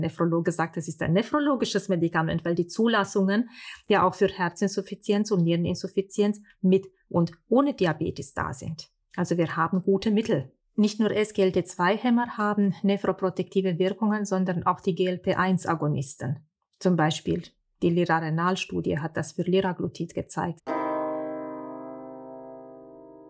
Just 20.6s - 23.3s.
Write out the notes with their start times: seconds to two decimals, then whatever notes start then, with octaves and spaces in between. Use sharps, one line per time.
20.67 C3 D#3 E4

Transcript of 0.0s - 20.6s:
Nephrologe sagt, es ist ein nephrologisches Medikament, weil die Zulassungen ja auch für Herzinsuffizienz und Niereninsuffizienz mit und ohne Diabetes da sind. Also wir haben gute Mittel. Nicht nur SGLT2-Hämmer haben nephroprotektive Wirkungen, sondern auch die GLP-1-Agonisten. Zum Beispiel die Lirarenal-Studie hat das für Liraglutid gezeigt.